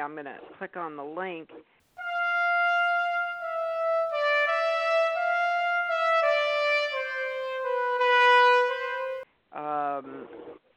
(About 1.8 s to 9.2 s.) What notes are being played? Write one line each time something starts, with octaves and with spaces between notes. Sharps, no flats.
F5
E5
D5
E5
F5
E5
D5
C5
B4
B4
C5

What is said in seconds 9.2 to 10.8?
Um,